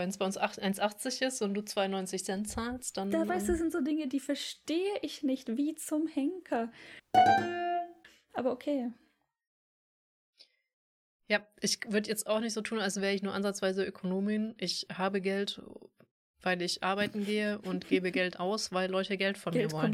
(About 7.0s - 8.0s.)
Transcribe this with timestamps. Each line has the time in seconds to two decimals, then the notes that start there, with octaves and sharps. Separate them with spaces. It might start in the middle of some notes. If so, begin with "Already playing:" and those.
7.14 F#5
7.26 G5
7.37 F4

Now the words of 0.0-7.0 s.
Wenn es bei uns 8 1,80 ist und du 92 Cent zahlst, dann. Da weißt du, ähm, das sind so Dinge, die verstehe ich nicht, wie zum Henker.